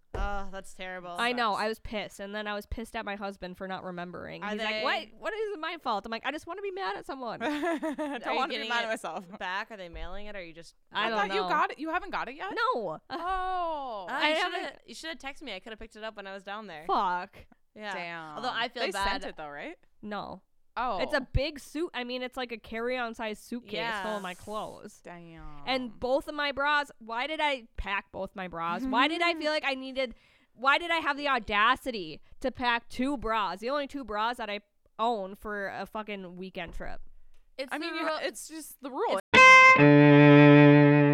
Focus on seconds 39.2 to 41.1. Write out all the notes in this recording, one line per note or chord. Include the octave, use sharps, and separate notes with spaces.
C5
D3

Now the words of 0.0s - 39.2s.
Oh, that's terrible. I know. I was pissed, and then I was pissed at my husband for not remembering. Are He's like, they- "What? What is it my fault?" I'm like, "I just want to be mad at someone." I don't you want to be getting mad it at myself. back. Are they mailing it, or are you just? I don't thought you got it. You haven't got it yet. no. Oh, Uh, I you haven't- shoulda- You should have texted me. I could have picked it up when I was down there. Fuck. Yeah. damn. Although I feel they bad. sent it though, right? No. Oh, It's a oh. big suit. I mean, it's like a carry-on size suitcase full of my clothes. damn. And both of my bras. Why did I pack both my bras? Why did I feel like I needed? Why did I have the audacity to pack two bras? The only two bras that I own for a fucking weekend trip. It's I mean, you rule- ha- it's just the rule.